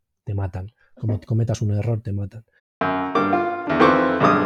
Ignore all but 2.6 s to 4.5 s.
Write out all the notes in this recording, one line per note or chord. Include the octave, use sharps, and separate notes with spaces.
F#2
G2 A#3 D6
F4
E2 D4
F2 D#3 E3 C5 C#6 D6
B1 G2 G#3 D6 D#6